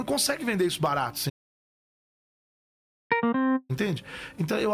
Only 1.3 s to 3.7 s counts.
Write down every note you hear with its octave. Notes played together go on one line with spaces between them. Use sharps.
A#4
A#3
C4